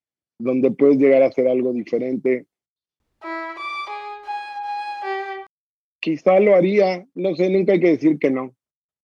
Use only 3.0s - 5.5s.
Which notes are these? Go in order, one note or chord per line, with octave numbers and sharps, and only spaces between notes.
E4
D6
G#4
G#5
G#5
G4